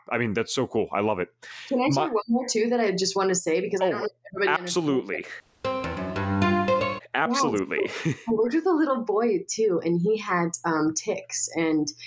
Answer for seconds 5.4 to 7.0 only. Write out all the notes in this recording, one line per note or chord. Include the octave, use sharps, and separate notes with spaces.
C4
E2
F#2
G2
F4
C5
C#5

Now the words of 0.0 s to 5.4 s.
I mean that's so cool. I love it. Can i say one more too that i just want to say? Because oh, i don't absolutely.